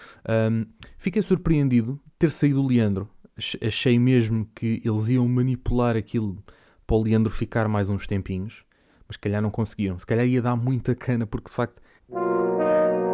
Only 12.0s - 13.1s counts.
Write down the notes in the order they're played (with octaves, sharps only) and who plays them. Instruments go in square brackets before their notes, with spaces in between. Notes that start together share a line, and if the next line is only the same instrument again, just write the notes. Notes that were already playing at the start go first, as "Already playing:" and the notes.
[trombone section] B2 F#3 A#3 F4
D#4